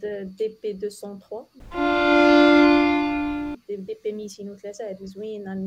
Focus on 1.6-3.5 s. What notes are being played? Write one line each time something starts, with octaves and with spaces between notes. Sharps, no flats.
D4 F4